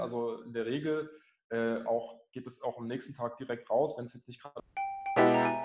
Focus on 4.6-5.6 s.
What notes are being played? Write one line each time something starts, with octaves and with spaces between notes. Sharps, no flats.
G5
G5
B2 G#3 B3 E4 G4 E5
A#5
G#5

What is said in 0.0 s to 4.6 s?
Also in der Regel äh, auch, geht es auch am nächsten Tag direkt raus, wenn es jetzt nicht gerade